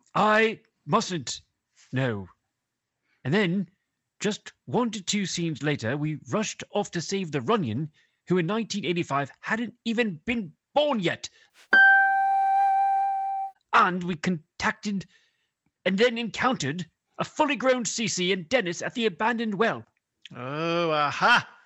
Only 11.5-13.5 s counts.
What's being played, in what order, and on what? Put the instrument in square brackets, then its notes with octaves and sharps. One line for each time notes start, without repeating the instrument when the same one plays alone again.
[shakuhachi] G5 [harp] G6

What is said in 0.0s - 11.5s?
I mustn't know. And then, just one to two scenes later, we rushed off to save the Runyon, who in 1985 hadn't even been born yet.